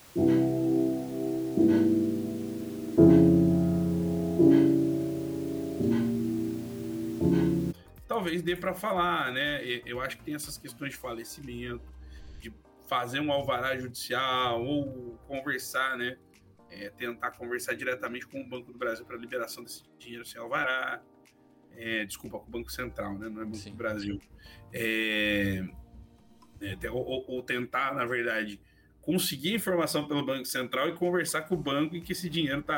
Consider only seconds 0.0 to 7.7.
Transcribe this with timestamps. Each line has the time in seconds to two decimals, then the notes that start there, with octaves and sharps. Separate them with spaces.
0.15 C2 C3 E3
1.56 G#2 E3 G3 A#3 E4
2.97 F2 C#3 F3 C4 E4
4.39 C#3 G3 C#4 E4
5.79 C2 A#2 G3
7.20 E2 C#3 F3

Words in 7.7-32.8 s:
talvez dê para falar, né? Eu acho que tem essas questões de falecimento, de fazer um alvará judicial ou conversar, né? É, tentar conversar diretamente com o Banco do Brasil para liberação desse dinheiro sem alvará. É, desculpa, com o Banco Central, né? Não é Banco Sim. do Brasil. É, é ou, ou, tentar, na verdade, conseguir informação pelo Banco Central e conversar com o banco em que esse dinheiro está